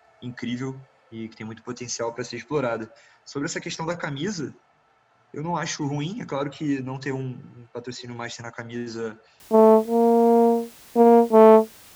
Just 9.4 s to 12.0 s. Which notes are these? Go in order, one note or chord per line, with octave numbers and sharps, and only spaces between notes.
A3
A#3
A#3
A3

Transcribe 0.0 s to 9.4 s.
incrível e que tem muito potencial para ser explorada. Sobre essa questão da camisa, eu não acho ruim. É claro que não ter um, patrocínio master na camisa